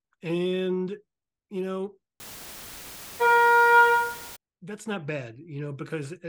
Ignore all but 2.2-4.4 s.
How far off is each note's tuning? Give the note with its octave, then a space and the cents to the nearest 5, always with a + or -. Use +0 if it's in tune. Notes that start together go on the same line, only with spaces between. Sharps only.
A#4 +25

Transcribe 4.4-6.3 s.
that's not bad, you know, because